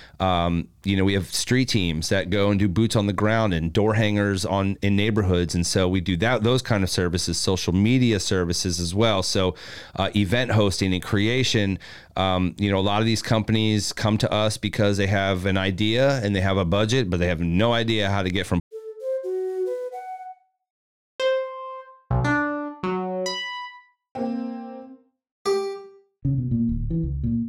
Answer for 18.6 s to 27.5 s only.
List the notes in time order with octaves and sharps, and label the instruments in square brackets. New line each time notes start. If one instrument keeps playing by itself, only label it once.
[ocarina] A4
C5
F#4
B4
F#5
[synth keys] C5
B1
D4
F#3
B5
[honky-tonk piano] A#3 C4
[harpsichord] G4
[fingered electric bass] C#3
B2
A#2
D1
E3
C#2
A#2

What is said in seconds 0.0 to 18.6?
Um, you know, we have street teams that go and do boots on the ground and door hangers on in neighborhoods, and so we do that those kind of services, social media services as well. So, uh, event hosting and creation. Um, you know, a lot of these companies come to us because they have an idea and they have a budget, but they have no idea how to get from